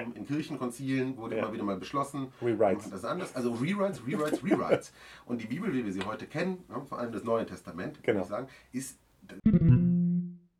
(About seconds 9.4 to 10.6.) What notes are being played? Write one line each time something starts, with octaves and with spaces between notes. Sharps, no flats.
A3
F3
E3
B2
F3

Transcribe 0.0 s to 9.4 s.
In Kirchenkonzilen wurde ja. immer wieder mal beschlossen. Rewrites. Das anders. Also Rewrites, Rewrites, Rewrites. Und die Bibel, wie wir sie heute kennen, vor allem das Neue Testament, genau. ich sagen, ist